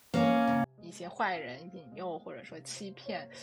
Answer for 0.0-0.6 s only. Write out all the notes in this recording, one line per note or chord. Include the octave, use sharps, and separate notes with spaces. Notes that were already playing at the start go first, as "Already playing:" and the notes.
A#3 C#4
C#3